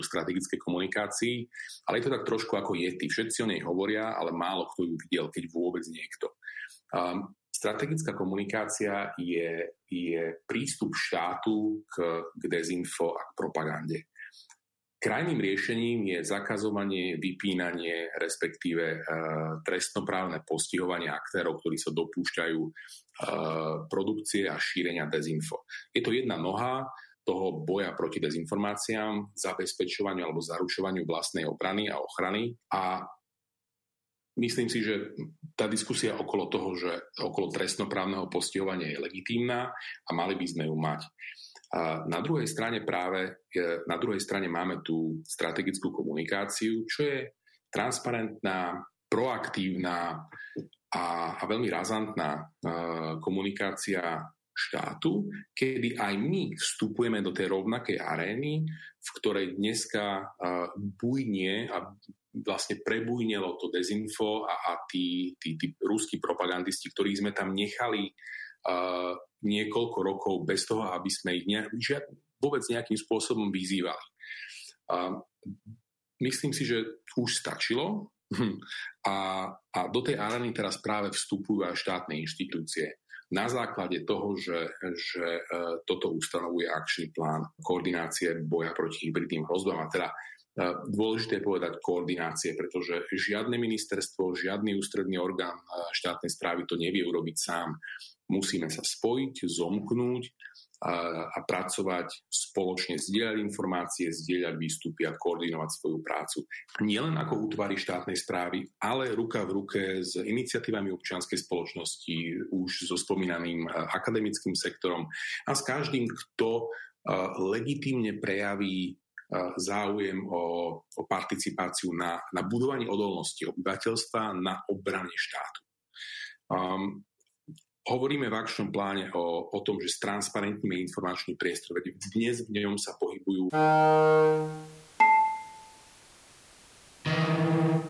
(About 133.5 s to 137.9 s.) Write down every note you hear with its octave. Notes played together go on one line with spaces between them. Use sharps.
D#3
A5 C7
D#3 E3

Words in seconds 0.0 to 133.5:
o strategickej komunikácii, ale je to tak trošku ako jety. Všetci o nej hovoria, ale málo kto ju videl, keď vôbec niekto. Um, strategická komunikácia je, je prístup štátu k, k dezinfo a k propagande. Krajným riešením je zakazovanie, vypínanie, respektíve e, trestnoprávne postihovanie aktérov, ktorí sa dopúšťajú produkcie a šírenia dezinfo. Je to jedna noha toho boja proti dezinformáciám, zabezpečovaniu alebo zaručovaniu vlastnej obrany a ochrany a Myslím si, že tá diskusia okolo toho, že okolo trestnoprávneho postihovania je legitímna a mali by sme ju mať. A na druhej strane práve, e, na druhej strane máme tú strategickú komunikáciu, čo je transparentná, proaktívna a, a veľmi razantná e, komunikácia štátu, kedy aj my vstupujeme do tej rovnakej arény, v ktorej dneska e, bujnie a vlastne prebujnelo to dezinfo a, a tí, tí, tí ruskí propagandisti, ktorí sme tam nechali uh, niekoľko rokov bez toho, aby sme ich nejak, žiad, vôbec nejakým spôsobom vyzývali. Uh, myslím si, že už stačilo a, a do tej arény teraz práve vstupujú aj štátne inštitúcie na základe toho, že, že uh, toto ustanovuje akčný plán koordinácie boja proti hybridným hrozbám a teda Dôležité je povedať koordinácie, pretože žiadne ministerstvo, žiadny ústredný orgán štátnej správy to nevie urobiť sám. Musíme sa spojiť, zomknúť a, a pracovať spoločne, zdieľať informácie, zdieľať výstupy a koordinovať svoju prácu. Nielen ako útvary štátnej správy, ale ruka v ruke s iniciatívami občianskej spoločnosti, už so spomínaným akademickým sektorom a s každým, kto legitímne prejaví záujem o, o participáciu na, na budovanie odolnosti obyvateľstva na obrane štátu. Um, hovoríme v akčnom pláne o, o tom, že stransparentníme informačný priestor, veď dnes v ňom sa pohybujú